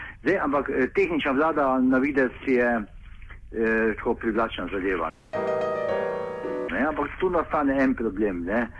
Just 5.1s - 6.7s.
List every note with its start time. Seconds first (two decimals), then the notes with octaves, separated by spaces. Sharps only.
5.33 A2 E3 G3 A#3 D#5
5.47 D#5
5.61 D#5
5.75 D5
5.88 A2 E3 G3 A#3 C#5
6.43 F#3 B3 D4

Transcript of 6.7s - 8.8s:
Ne? Ampak tu nastane en problem, ne?